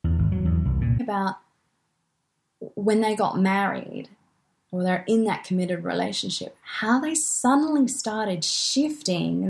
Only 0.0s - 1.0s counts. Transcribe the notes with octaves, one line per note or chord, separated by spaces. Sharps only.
E2
G#1
F#3
E2
C2
A#2